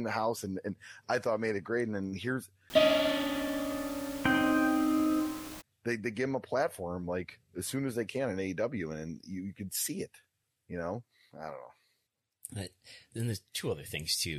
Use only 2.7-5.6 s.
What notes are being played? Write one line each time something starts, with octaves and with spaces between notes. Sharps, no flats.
C#4 D4 D#5
C4 D#4 G5